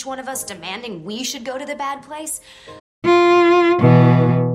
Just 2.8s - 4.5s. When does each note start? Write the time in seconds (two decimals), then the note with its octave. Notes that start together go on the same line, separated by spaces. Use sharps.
3.05 F4
3.80 B2 E3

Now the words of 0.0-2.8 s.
one of us demanding we should go to the bad place,